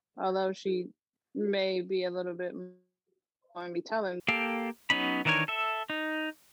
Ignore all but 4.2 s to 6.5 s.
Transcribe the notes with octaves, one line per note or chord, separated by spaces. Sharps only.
A#3 G4 A4 F5 G5
F#3 B3 C#4 D#4 B5
D#3 E3 D4 A#4 C#5
A4 E5
D#4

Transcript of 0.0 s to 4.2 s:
although she may be a little bit on me telling